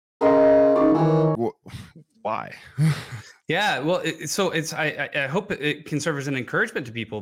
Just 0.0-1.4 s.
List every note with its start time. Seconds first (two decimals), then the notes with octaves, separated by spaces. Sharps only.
0.21 C#3 A#4 D#5 C6
0.75 C#3 D#4 D5 C#6
0.94 D#3 E3 C#5 G#5